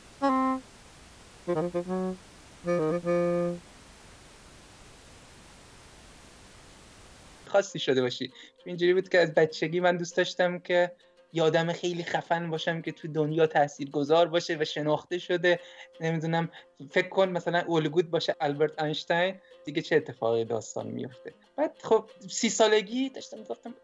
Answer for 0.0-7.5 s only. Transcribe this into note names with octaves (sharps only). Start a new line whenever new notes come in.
C#4
C4
F3
D#3
F3
F3
F#3
F3
D#3
F3
F3